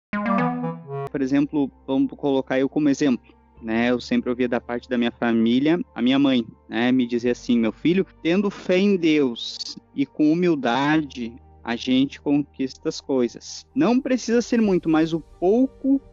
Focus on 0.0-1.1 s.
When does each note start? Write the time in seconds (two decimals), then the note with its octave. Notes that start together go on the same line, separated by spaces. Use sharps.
0.13 G#3
0.26 G3 A#3
0.38 E3 B3
0.62 E3
0.86 C#3